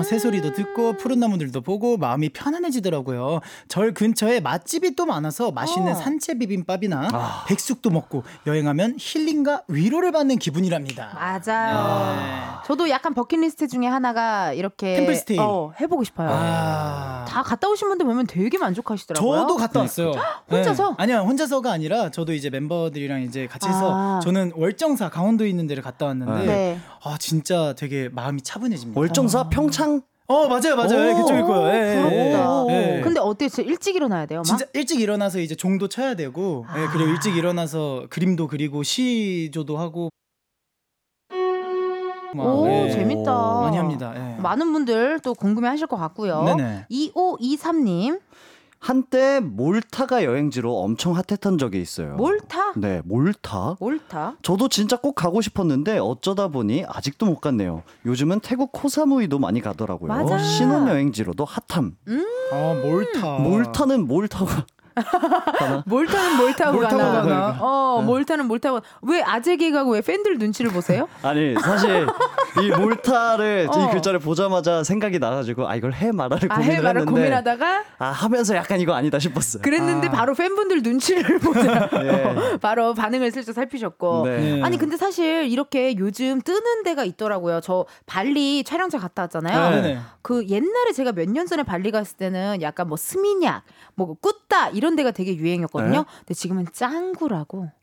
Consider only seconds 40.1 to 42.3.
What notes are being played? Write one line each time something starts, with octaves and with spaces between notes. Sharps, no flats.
F#4
F#4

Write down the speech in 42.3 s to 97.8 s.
막 오, 예. 재밌다. 많이 합니다. 예. 많은 분들 또 궁금해 하실 것 같고요. 네네. 2523님, 한때 몰타가 여행지로 엄청 핫했던 적이 있어요. 몰타? 네, 몰타. 몰타? 저도 진짜 꼭 가고 싶었는데 어쩌다 보니 아직도 못 갔네요. 요즘은 태국 코사무이도 많이 가더라고요. 맞아. 신혼여행지로도 핫함. 아 몰타. 몰타는 뭘 타고 몰타는 뭘 타고 뭘 타고 가나? 가나? 어, 몰타는 뭘 타고 왜 아재 개 가고 왜 팬들 눈치를 보세요? 아니 사실 이 몰타를 어. 이 글자를 보자마자 생각이 나가지고 아 이걸 해 말아를 아, 고민을 해 말을 했는데 고민하다가 아 하면서 약간 이거 아니다 싶었어요. 그랬는데 아. 바로 팬분들 눈치를 보세요. 네. 바로 반응을 슬쩍 살피셨고. 네. 아니 근데 사실 이렇게 요즘 뜨는 데가 있더라고요. 저 발리 촬영차 갔다 왔잖아요. 네네. 그 옛날에 제가 몇 년 전에 발리 갔을 때는 약간 뭐 스미냑, 뭐 꾸따 이런 데가 되게 유행이었거든요. 네. 근데 지금은 짱구라고.